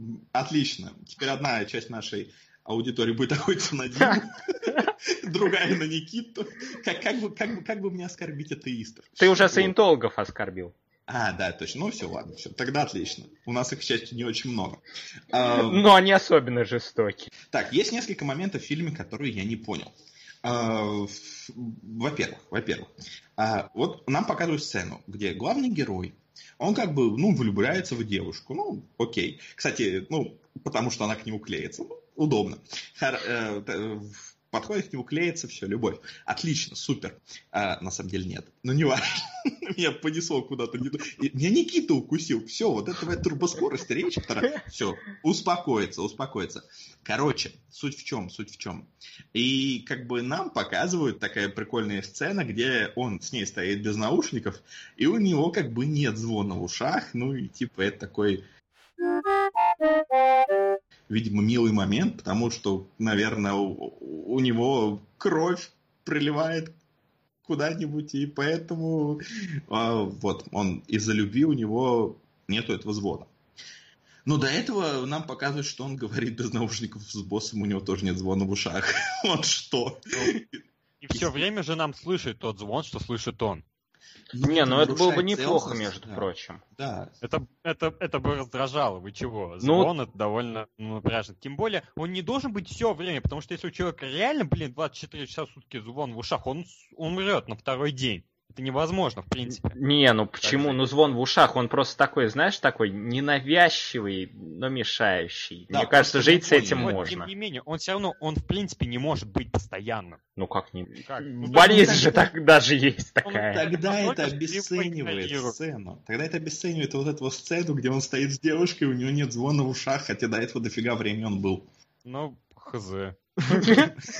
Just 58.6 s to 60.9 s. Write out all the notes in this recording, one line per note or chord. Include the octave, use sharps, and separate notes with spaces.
D4 F4 G#6
G4 D#6 G#6
F5 A5 A#5
D4 D#4 D#5
C5 G5
G4 D5